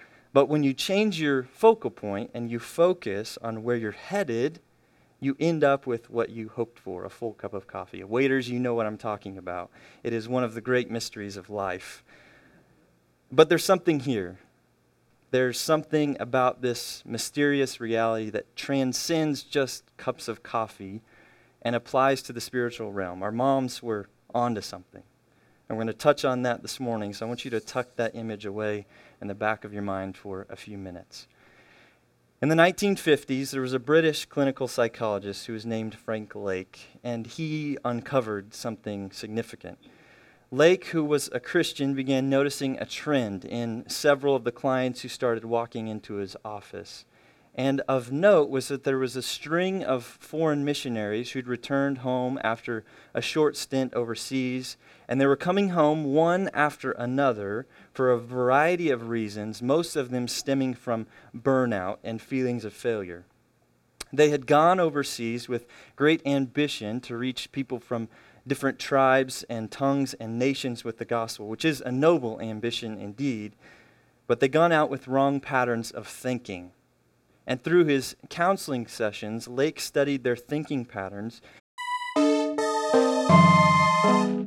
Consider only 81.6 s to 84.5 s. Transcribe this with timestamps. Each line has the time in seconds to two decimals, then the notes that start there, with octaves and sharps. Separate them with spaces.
81.78 B5
82.16 D4 A4 D#5
82.58 A4 D#5 A5
82.94 C4 A#4 D5
83.29 F#2 D3 E3 F#3 E5 C6
84.04 G3 B3 G#4